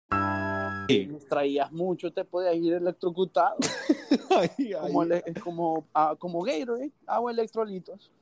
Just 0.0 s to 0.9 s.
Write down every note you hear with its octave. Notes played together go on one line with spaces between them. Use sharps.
G2 G3 D4 E4 E6 G#6